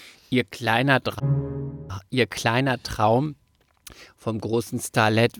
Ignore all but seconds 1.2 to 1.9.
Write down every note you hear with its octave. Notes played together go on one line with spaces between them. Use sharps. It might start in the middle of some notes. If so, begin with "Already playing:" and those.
Already playing: D#2 C#3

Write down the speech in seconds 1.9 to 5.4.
ihr kleiner Traum vom großen Starlet